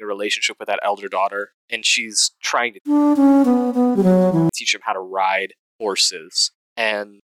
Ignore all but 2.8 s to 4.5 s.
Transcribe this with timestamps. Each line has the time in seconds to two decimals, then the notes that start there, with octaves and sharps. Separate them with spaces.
2.87 D4
3.16 C#4
3.45 B3
3.74 B3
3.97 G3
4.03 F#3
4.33 E3